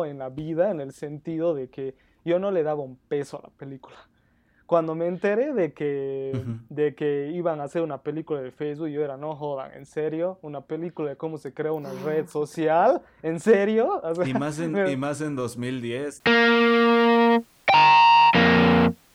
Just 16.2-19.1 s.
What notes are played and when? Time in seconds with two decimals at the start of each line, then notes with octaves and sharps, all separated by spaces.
16.27 A#3
17.69 G5 A#5
18.35 F2 A#3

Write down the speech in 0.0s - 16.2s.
en la vida, en el sentido de que yo no le daba un peso a la película. Cuando me enteré de que, de que iban a hacer una película de Facebook, yo era, no jodan, ¿en serio? ¿Una película de cómo se crea una red social? ¿En serio? O sea, Y más en, me- y más en 2010,